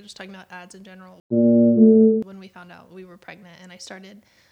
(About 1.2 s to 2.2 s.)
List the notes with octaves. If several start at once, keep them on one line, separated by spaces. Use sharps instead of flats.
A#2
A3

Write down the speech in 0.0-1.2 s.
just talking about ads in general.